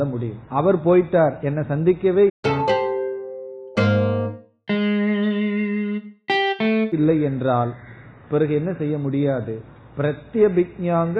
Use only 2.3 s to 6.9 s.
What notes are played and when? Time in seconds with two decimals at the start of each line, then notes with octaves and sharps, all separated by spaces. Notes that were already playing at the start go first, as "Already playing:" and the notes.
2.44 E2 C#3 A4
2.68 G4 C5
3.77 G#2 A#3 C5
4.69 G#3
6.30 G4
6.60 A3